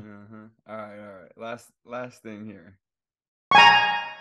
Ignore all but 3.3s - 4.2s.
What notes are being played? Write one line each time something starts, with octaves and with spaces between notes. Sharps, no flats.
G#5 A#5 C#6